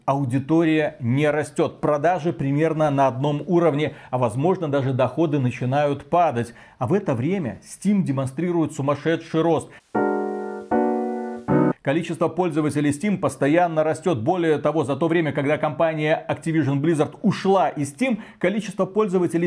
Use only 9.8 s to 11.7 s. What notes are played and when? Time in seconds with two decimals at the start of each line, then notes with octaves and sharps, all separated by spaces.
9.94 G#3 D4 F#4 A#4
10.71 A#3 D4 F#4 B4
11.48 D3 F#3 B3 D#4